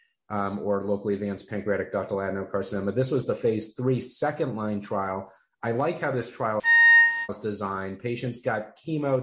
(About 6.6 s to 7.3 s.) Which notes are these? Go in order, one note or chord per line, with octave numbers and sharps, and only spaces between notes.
A#5